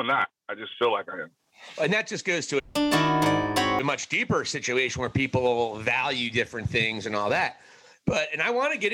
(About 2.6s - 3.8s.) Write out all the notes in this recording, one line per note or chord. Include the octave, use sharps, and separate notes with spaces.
D4
D#3 E4 F#4 D5 A5
G#2 D5
C4 F#4 C#5 B5